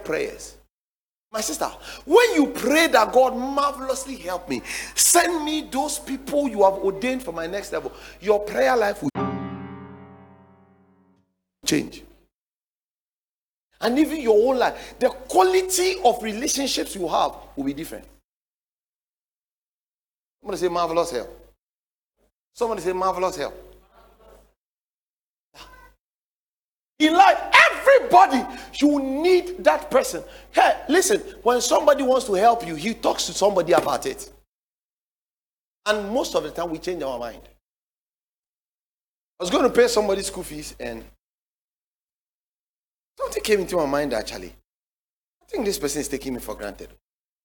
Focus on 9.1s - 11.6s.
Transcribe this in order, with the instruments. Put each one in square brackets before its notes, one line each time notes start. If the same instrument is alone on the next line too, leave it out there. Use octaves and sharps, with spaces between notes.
[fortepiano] F#2 C3 G3 G#4 D6